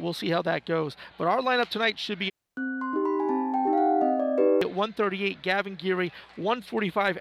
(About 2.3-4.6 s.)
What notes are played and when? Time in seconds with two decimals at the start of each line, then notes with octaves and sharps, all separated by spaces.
2.57 C4 F#6
2.81 C6
2.93 D#4 G4
3.05 B5
3.20 G#5
3.29 C4 A5
3.54 G5
3.65 D#4 G4
3.73 F5
3.78 F#5
4.01 C4 D#5
4.19 D5
4.38 D#4 G4 B4